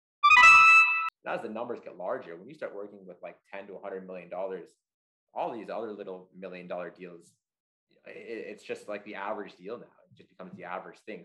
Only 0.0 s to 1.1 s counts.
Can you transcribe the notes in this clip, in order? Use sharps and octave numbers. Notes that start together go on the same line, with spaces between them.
D6
D#6
B5
E6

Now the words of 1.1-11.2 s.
And as the numbers get larger when you start working with like 10 to 100 million dollars all these other little million dollar deals it, it's just like the average deal now. It just becomes the average thing.